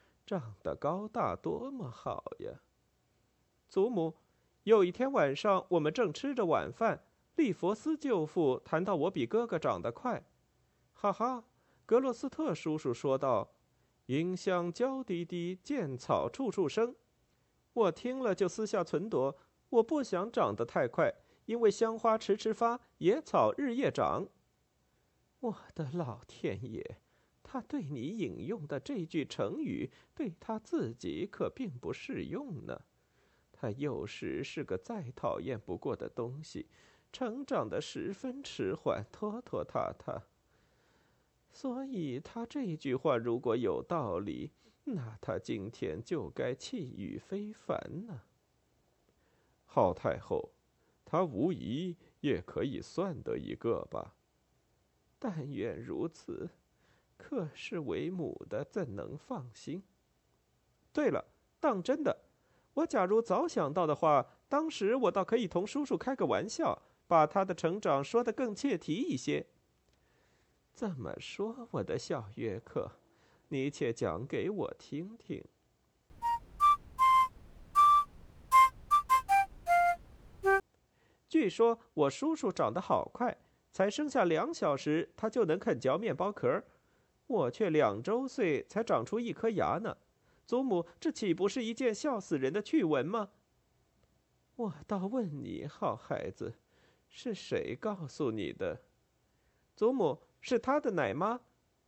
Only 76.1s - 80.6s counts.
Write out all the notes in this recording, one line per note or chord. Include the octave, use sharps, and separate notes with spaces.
A#5
D6
C6
D6
C6
D6
C6
G5
F5
G4